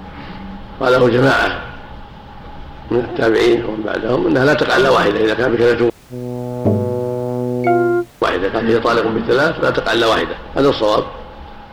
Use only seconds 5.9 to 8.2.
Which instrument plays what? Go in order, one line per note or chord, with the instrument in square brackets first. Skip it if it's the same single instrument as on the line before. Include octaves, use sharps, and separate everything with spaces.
[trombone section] B2
[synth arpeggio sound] G#2 G3 A3
[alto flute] F4 [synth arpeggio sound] F5 C#7